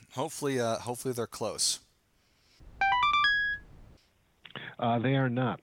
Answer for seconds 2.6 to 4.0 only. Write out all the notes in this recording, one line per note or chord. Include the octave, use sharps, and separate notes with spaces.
G5
B5
D6
D6
G#6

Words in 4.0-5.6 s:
Uh, they are not.